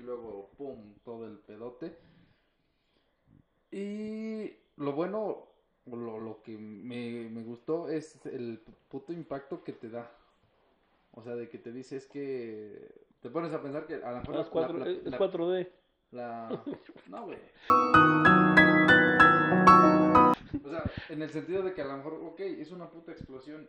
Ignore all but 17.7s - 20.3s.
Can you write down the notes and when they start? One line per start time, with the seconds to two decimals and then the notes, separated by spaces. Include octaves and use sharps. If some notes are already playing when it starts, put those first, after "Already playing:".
Already playing: B3 D#4 C#6 D#6 E6
17.94 D#3 D#6 F#6
18.25 F#3 E6 G#6
18.57 D#4 G#6 B6
18.88 B3 F#6 A6
19.20 D#3 E6 G#6
19.51 F#3
19.67 C#6 E6
19.83 D#4
20.15 B3 B5 D#6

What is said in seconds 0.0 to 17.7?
luego, pum, todo el pedote. Y lo bueno, lo, lo que me, me gustó es el puto impacto que te da. O sea, de que te dice es que te pones a pensar que a lo mejor Ah, la- es, 4, la- la- es la- 4D. la... No, güey.